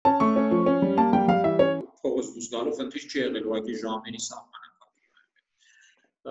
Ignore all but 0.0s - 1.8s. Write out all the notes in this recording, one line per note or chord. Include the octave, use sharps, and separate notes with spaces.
C#4 A5
A3 C#6
C#4
F3
C#4
G3
A#3 A5
G3 G5
G3 F5
E3 E5
C#4 C#5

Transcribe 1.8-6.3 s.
փողոց դուրս գալու խնդիր չի եղել, ուղղակի ժամերի սահմանակապ։